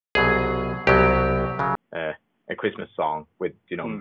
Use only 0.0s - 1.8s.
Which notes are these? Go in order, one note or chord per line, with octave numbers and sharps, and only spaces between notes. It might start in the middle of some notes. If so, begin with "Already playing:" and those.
C2 B2 F#3 G#4
C2 B2 F#3 G4
C#3 F#3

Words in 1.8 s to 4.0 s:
uh, a Christmas song with you know mm.